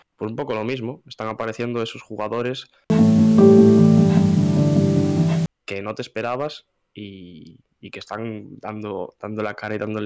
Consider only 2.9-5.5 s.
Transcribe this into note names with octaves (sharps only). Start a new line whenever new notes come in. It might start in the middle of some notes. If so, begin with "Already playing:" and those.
Already playing: G2 E3 A3 A4
A2
A2
A2 G3 G4
A2
E3
G2
G2
D3
D3
G2
D3
E3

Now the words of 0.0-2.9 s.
pues un poco lo mismo. Están apareciendo esos jugadores